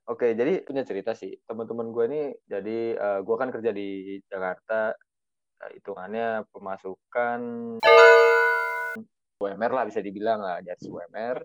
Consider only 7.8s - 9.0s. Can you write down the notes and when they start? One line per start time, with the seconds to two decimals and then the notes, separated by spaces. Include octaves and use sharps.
7.83 A#4 D5 E5 A5
7.97 B5 F6 F#6 C7